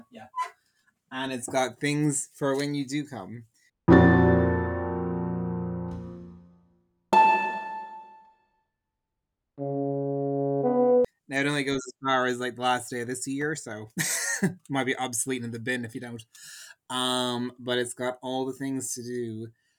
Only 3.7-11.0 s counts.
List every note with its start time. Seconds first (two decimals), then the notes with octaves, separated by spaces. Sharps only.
3.88 F2 A#2 C4 F#4 A6
7.13 A5
9.59 C#3
10.63 B3